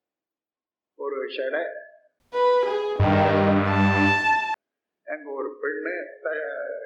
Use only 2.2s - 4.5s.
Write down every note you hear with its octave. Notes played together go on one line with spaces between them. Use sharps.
B4
G#4
G2 D#3
A5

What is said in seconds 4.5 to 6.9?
அங்க ஒரு பெண்ணு